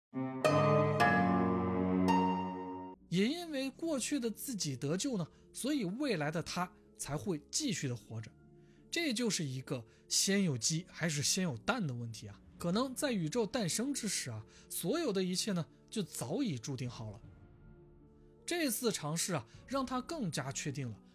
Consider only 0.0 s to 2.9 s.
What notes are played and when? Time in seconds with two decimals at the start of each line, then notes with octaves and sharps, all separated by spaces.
0.14 C3
0.44 G#2 D3 D#5
1.00 F#2 A#2
2.08 A#5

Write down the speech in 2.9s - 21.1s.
也因为过去的自己得救呢，所以未来的他才会继续的活着。这就是一个先有鸡还是先有蛋的问题啊！可能在宇宙诞生之时啊，所有的一切呢就早已注定好了。这次尝试啊，让他更加确定了